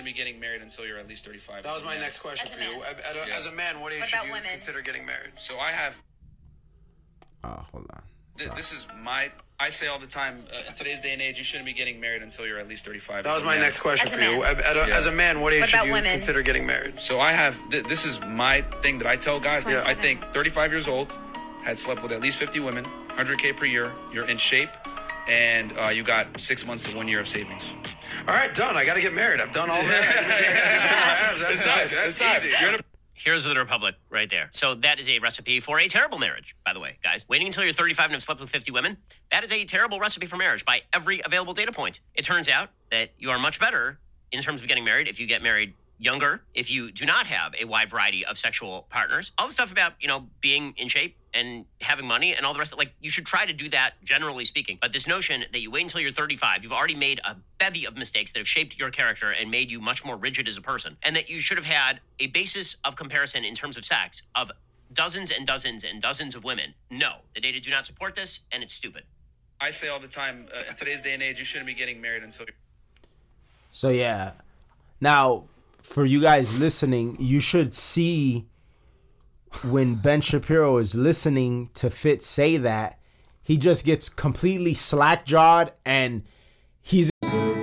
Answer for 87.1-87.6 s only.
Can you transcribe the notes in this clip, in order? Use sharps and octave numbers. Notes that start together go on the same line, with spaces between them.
C#3 A3 E4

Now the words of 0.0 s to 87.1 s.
be getting married until you're at least 35. That was my man. next question for you. man. At- at a- Yeah. As a man, what age What should you women? consider getting married? So I have, Oh, hold on. th- this is my, I say all the time, uh, in today's day and age, you shouldn't be getting married until you're at least 35. That was my man. next question As a for you. man. At- at a- Yeah. As a man, what age What should about you women? consider getting married? So I have, th- this is my thing that I tell guys. Just wanna I think 35 years old, had slept with at least 50 women, 100K per year, you're in shape, and uh, you got six months to one year of savings. All right, done. I got to get married. I've done all that. That's, It's time. That's It's time. easy. You're in a- Here's the Republic right there. So that is a recipe for a terrible marriage, by the way, guys. Waiting until you're 35 and have slept with 50 women, that is a terrible recipe for marriage by every available data point. It turns out that you are much better in terms of getting married if you get married younger, if you do not have a wide variety of sexual partners. All the stuff about, you know, being in shape and having money and all the rest of like you should try to do that generally speaking. But this notion that you wait until you're 35, you've already made a bevy of mistakes that have shaped your character and made you much more rigid as a person, and that you should have had a basis of comparison in terms of sex of dozens and dozens and dozens of women. No, the data do not support this, and it's stupid. I say all the time, uh, in today's day and age, you shouldn't be getting married until you're So yeah. Now, for you guys listening, you should see when Ben Shapiro is listening to Fitz say that, he just gets completely slack jawed and he's